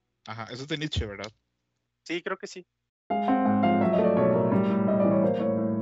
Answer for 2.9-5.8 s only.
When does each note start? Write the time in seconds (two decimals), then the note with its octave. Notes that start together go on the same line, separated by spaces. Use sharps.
3.10 G#3 F5
3.28 C4 F#5
3.45 G#2 F#5
3.63 F3 F5
3.81 F#3 E5
3.93 D#5
3.99 A3
4.04 D5
4.17 B1 C#5
4.34 A2 A#4
4.52 G3
4.69 A2
4.87 A2 D#5
5.00 E3 D5
5.11 C#5
5.23 A#3 C5
5.39 A2 C#5
5.57 A2